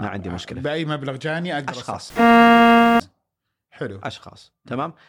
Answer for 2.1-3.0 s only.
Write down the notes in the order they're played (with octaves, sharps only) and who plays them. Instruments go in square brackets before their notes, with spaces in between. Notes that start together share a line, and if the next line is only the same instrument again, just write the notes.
[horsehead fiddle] A#3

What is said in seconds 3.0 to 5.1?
أستخدم. حلو أشخاص تمام